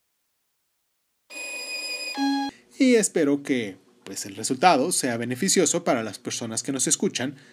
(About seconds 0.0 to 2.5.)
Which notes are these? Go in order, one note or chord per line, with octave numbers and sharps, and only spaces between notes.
D#7
C#4 G#5